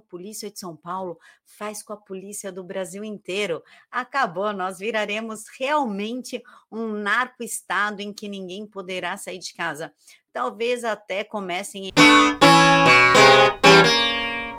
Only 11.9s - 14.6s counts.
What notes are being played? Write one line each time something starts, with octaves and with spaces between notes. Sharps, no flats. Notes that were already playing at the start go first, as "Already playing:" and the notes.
A3 B3 D4
E3 C#4 E4
B2
C3 G#3 B3
E2 G3 C#4
A#3